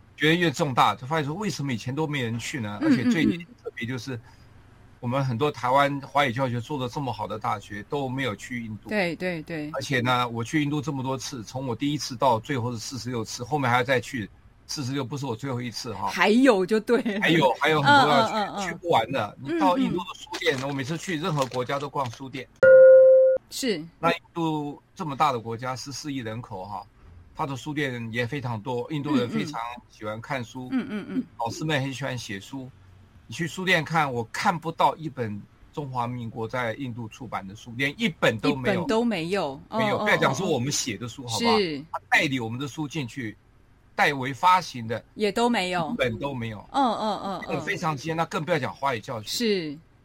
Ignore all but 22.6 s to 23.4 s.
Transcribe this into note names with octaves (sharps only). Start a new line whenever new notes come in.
C5